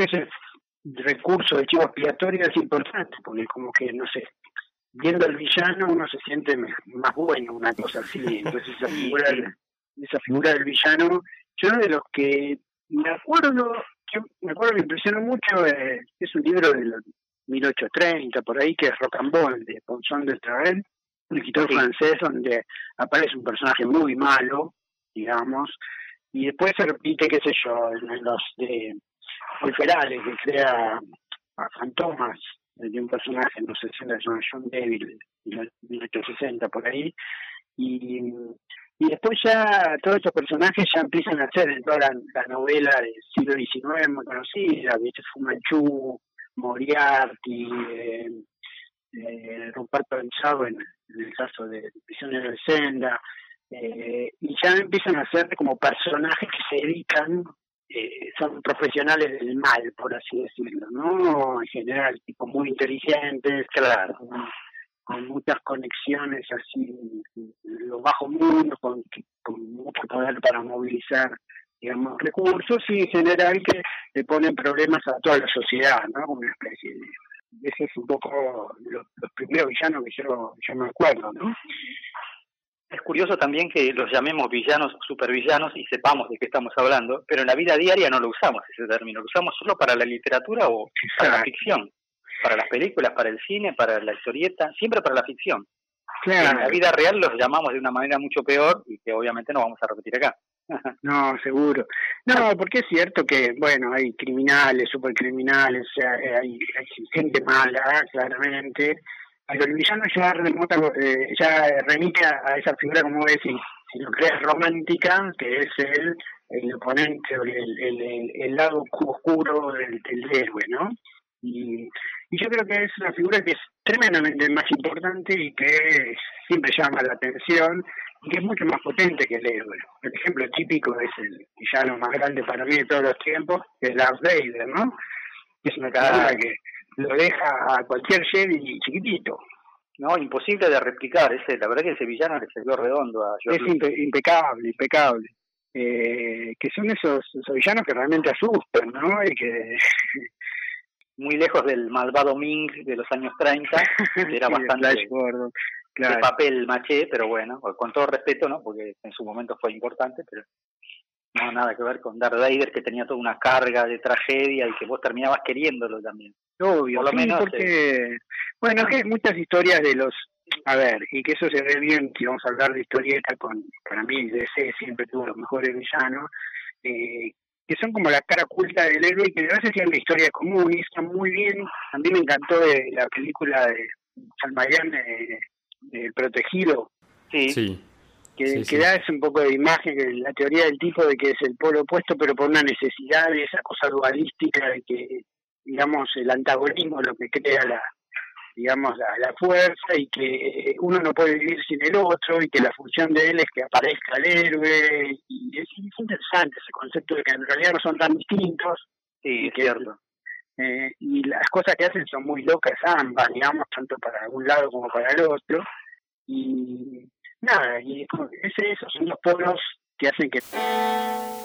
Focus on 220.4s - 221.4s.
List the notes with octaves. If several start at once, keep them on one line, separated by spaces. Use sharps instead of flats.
A3 B3